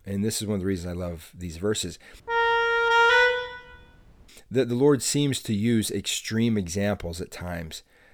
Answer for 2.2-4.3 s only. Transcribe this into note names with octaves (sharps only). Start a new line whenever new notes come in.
A#4
A#4
B4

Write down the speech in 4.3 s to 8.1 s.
That the Lord seems to use extreme examples at times